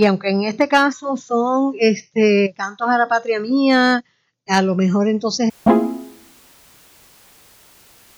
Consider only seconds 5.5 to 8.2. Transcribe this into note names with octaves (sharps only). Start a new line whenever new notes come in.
A3 A#3 C4 E4 F4 G#4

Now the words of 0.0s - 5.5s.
y aunque en este caso son este, cantos a la patria mía, a lo mejor entonces